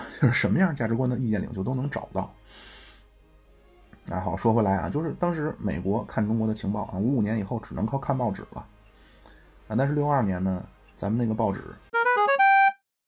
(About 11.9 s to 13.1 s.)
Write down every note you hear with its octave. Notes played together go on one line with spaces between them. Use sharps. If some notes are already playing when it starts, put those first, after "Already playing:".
A#4
B4
G#4
C#5
G5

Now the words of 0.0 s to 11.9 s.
就是什么样价值观的意见领袖都能找到。那好，说回来啊，就是当时美国看中国的情报啊，五五年以后只能靠看报纸了。啊，但是六二年呢，咱们那个报纸